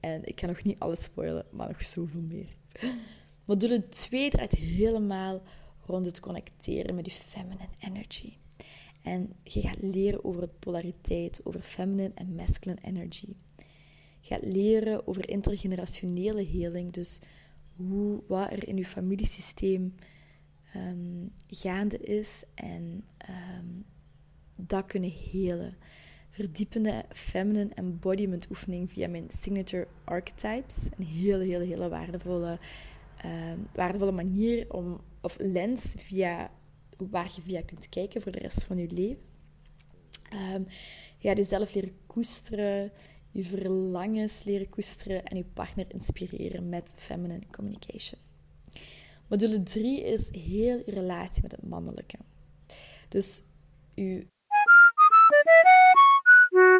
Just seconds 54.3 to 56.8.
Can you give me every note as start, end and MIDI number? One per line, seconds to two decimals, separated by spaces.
54.52 54.64 80
54.67 54.87 89
54.98 55.07 87
55.11 55.30 88
55.31 55.41 74
55.46 55.63 76
55.65 55.93 78
55.96 56.16 85
56.26 56.43 90
56.53 56.76 66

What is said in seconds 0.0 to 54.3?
En ik ga nog niet alles spoilen, maar nog zoveel meer. Module 2 draait helemaal rond het connecteren met je feminine energy. En je gaat leren over polariteit, over feminine en masculine energy. Je gaat leren over intergenerationele heling, dus hoe, wat er in je familiesysteem um, gaande is en um, dat kunnen helen. Verdiepende feminine embodiment oefening via mijn signature archetypes. Een hele, hele, hele waardevolle, um, waardevolle manier om, of lens via waar je via kunt kijken voor de rest van je leven. Um, je gaat jezelf leren koesteren, je verlangens leren koesteren en je partner inspireren met feminine communication. Module 3 is heel je relatie met het mannelijke. Dus je